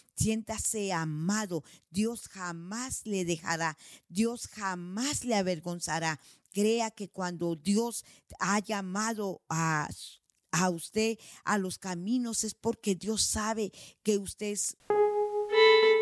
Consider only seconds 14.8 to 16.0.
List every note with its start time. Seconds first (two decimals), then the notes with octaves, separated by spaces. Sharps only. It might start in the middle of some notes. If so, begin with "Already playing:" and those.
14.90 G#4
15.51 A4 B5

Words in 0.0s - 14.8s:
Siéntase amado. Dios jamás le dejará. Dios jamás le avergonzará. Crea que cuando Dios ha llamado a a usted a los caminos es porque Dios sabe que usted es